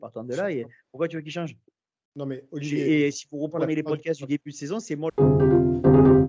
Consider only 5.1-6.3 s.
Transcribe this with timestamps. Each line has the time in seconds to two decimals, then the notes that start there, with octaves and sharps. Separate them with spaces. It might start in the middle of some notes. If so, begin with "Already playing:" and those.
5.18 G1 F2 C3 G#4
5.40 G4
5.51 F4
5.84 G1 F2 C3 G4
5.94 G#4
6.05 G4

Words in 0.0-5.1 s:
Partant de là, et pourquoi tu veux qu'il change? Non mais Olivier, et si vous reprenez les podcasts du début de saison, c'est moi